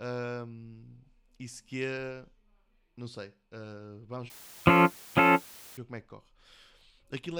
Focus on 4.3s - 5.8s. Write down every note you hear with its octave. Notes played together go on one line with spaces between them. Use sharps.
F3 C#4 F4 A4
F3 C#4 F4 A4